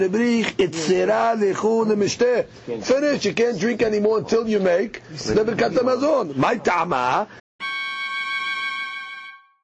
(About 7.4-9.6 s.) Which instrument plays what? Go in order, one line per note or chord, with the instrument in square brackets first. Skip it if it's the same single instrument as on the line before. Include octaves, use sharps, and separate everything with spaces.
[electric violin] G5 C#6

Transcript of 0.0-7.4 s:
a brich, it's sera lechu lemishteh. Finish, you can't drink anymore until you make the Birkat Hamazon. My ta'ama,